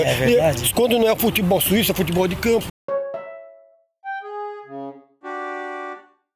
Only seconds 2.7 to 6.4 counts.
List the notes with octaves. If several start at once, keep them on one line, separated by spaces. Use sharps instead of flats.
C#5
E5
G5
G#4
C#3
D4 F#4 G4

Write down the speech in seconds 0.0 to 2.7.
Sim, é. E quando não é futebol suíço, é futebol de campo.